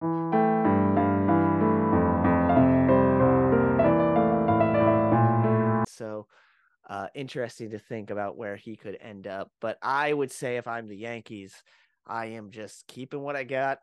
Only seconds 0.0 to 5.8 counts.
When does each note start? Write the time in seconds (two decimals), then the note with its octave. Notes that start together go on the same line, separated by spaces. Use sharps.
0.01 E3
0.32 A3 G5
0.65 G2
0.97 G2 F5
1.28 E3 F5
1.61 A3
1.93 F2
2.24 F2
2.49 F5
2.56 C3 E5
2.88 G3 C5
3.20 C2 C5
3.52 A#3 A#4
3.79 E5
3.84 E3 D5
3.99 D5
4.16 A3 F5
4.32 F5
4.48 A2 F5
4.60 E5
4.74 D5
4.80 A2
4.87 E5
5.12 A#2
5.44 A3